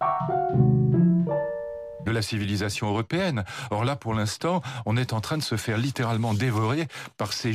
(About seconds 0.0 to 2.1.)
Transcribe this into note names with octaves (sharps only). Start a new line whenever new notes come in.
E5 F#5 G5 A#5 C#6 D6
F#4 F5 F#5
D#2 A2 C3 D#3 G#3 F#4
F3 E4
A#4 D5 A5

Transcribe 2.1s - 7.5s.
de la civilisation européenne. Or là, pour l'instant, on est en train de se faire littéralement dévorer par ces